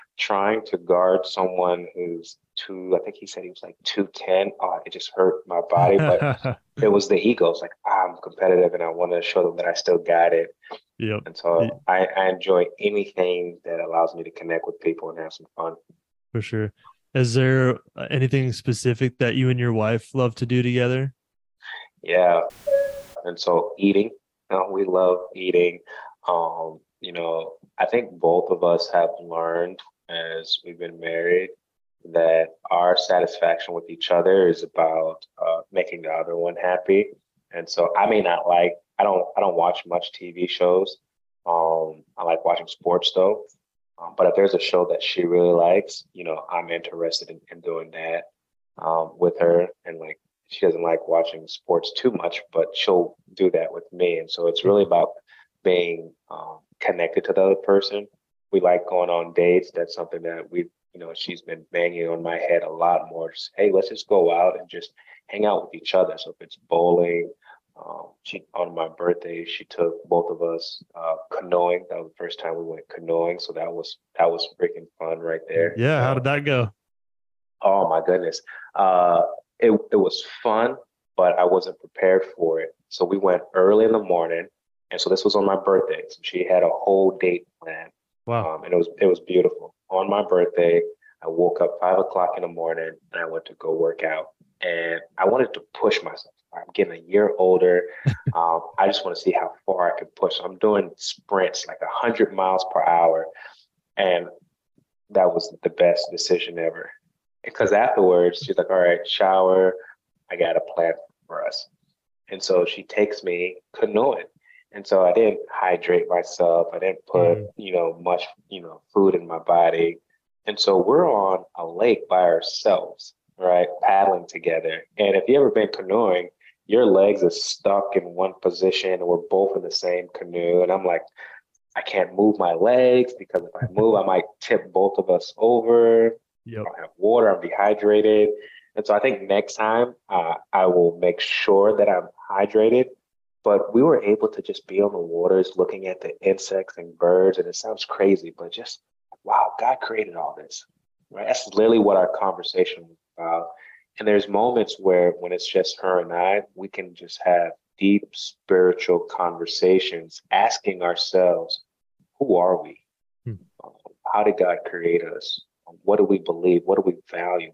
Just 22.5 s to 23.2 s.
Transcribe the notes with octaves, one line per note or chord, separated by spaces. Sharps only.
D5
C#5